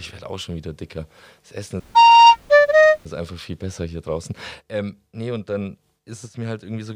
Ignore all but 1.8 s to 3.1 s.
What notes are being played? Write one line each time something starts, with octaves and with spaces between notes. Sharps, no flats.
A#5
D5
D5
D#5